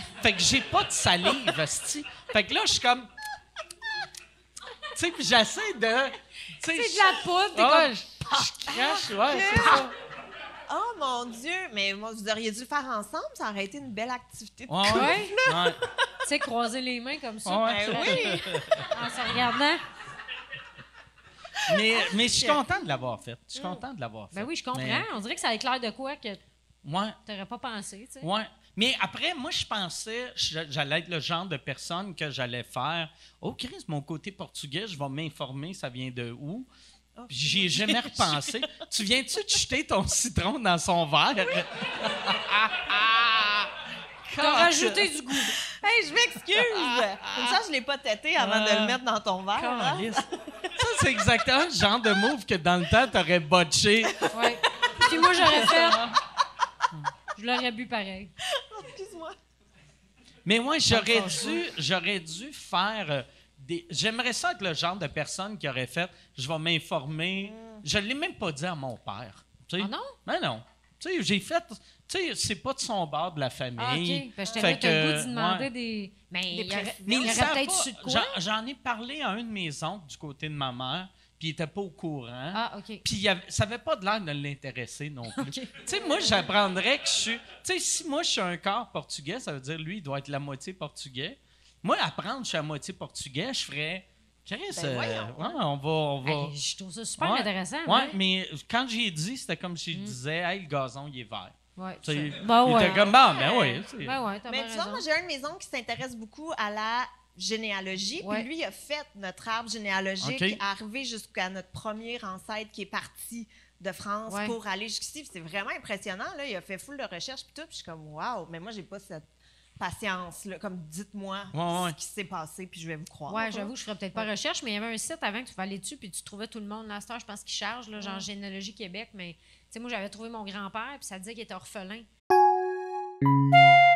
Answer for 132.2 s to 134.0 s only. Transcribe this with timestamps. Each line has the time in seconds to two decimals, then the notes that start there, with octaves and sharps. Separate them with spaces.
132.30 F#4 G#5
133.22 C#3 B5
133.52 F5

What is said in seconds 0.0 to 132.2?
Fait que j'ai pas de salive, esti. Fait que là, je suis comme, tu sais, puis j'essaie de, tu sais, C'est de la poudre, t'es ouais, comme- je, je crache, ouais, c'est ça. Oh mon Dieu! Mais moi, vous auriez dû le faire ensemble, ça aurait été une belle activité. de Ouais. Ouais. Tu sais, croiser les mains comme ça. Ouais. Ben oui! En se regardant. Mais, mais je suis content de l'avoir fait. Je suis content de l'avoir fait. Ben oui, je comprends. Mais- On dirait que ça éclaire de quoi que ouais. t'aurais pas pensé, tu sais. Ouais. Mais après, moi, je pensais, j'allais être le genre de personne que j'allais faire. Oh, Chris, mon côté portugais, je vais m'informer, ça vient de où? Oh, J'y ai jamais repensé. tu viens-tu de jeter ton citron dans son verre? T'as rajouté du goût. Hey, je m'excuse! Comme ça, je l'ai pas têté avant de le mettre dans ton verre. hein. Ça, c'est exactement le genre de move que dans le temps, t'aurais botché. Ouais. Puis moi, j'aurais fait. Je l'aurais bu pareil. Excuse-moi. Mais moi, j'aurais dû, j'aurais dû faire euh, des. J'aimerais ça être le genre de personne qui aurait fait. Je vais m'informer. Je l'ai même pas dit à mon père. tu sais. Ah non? Ben non. Tu sais, j'ai fait. Tu sais, c'est pas de son bord de la Ah, famille. OK. Ben, je Fait t'avais t'as le goût que, d'y demander ouais. des. Mais il y aurait, préférences. Mais il y aurait peut-être de quoi? J'en, ai parlé à un de mes oncles du côté de ma mère, puis il était pas au courant. Ah, OK. Puis il avait- ça avait pas de l'air de l'intéresser non plus. Tu sais, moi, j'apprendrais que je suis. Tu sais, si moi, je suis un quart portugais, ça veut dire lui, il doit être la moitié portugais. Moi, apprendre que je suis à moitié portugais, je ferais. Chris, Ben euh, ouais, on va. On va... Hey, je trouve ça super Ouais. intéressant. Ouais. mais quand j'ai dit, c'était comme si je disais, hey, le gazon, il est vert. Ouais, Tu sais, ça. Ben il ouais. était comme, bon, ben oui. tu sais. Ben ouais, Mais tu vois, moi, j'ai un de mes oncles qui s'intéresse beaucoup à la généalogie. Ouais. Puis lui, il a fait notre arbre généalogique, OK. arrivé jusqu'à notre premier ancêtre qui est parti de France Ouais. pour aller jusqu'ici. Puis C'est vraiment impressionnant. Là. Il a fait full de recherches puis tout. Puis je suis comme, waouh, mais moi, j'ai pas cette patience, là, comme dites-moi Ouais, ouais. ce qui s'est passé, puis je vais vous croire. Ouais, j'avoue, je ferais peut-être pas recherche, mais il y avait un site avant que tu pouvais aller dessus, puis tu trouvais tout le monde. Là, je pense qu'il charge, là, genre Généalogie Québec, mais sais, moi, j'avais trouvé mon grand-père, puis ça disait qu'il était orphelin.